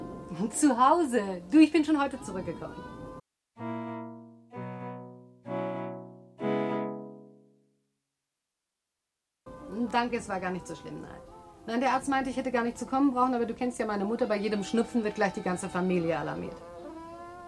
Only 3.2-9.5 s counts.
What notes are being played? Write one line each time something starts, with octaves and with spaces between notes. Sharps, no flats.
A#2 A#3 E4
B2 F#3 B3
B2 F#3 C#4 E4
C#3 G#3 B3 E4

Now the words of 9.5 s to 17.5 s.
Danke, es war gar nicht so schlimm, nein. Nein, der Arzt meinte, ich hätte gar nicht zu kommen brauchen, aber du kennst ja meine Mutter, bei jedem Schnupfen wird gleich die ganze Familie alarmiert.